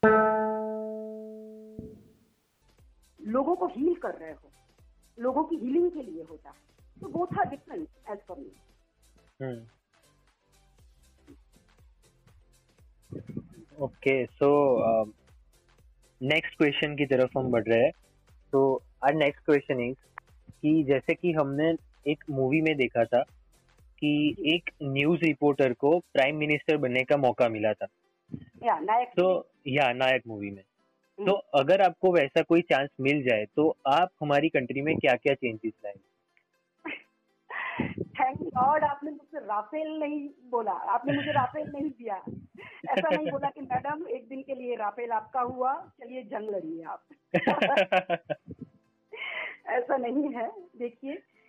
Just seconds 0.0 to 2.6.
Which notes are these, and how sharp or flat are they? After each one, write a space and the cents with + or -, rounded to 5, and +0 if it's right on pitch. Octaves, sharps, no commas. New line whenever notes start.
A3 -20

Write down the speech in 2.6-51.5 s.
लोगों को हील कर रहे हो। लोगों की हीलिंग के लिए होता है। तो वो था different as per me okay so next question की तरफ़ हम बढ़ रहे हैं। तो आर नेक्स्ट क्वेश्चन इज़ कि जैसे कि हमने एक मूवी में देखा था कि एक न्यूज़ रिपोर्टर को प्राइम मिनिस्टर बनने का मौका मिला था। या नायक तो या नायक मूवी में। हम्म। तो अगर आपको वैसा कोई चांस मिल जाए तो आप हमारी कंट्री में क्या क्या चेंजेस लाएँगे? थैंक गॉड आपने मुझसे राफेल नहीं बोला। आपने मुझे राफेल नहीं दिया। ऐसा नहीं बोला कि मैडम एक दिन के लिए राफेल आपका हुआ। चलिए जंग लड़िए आप। ऐसा नहीं है। देखिए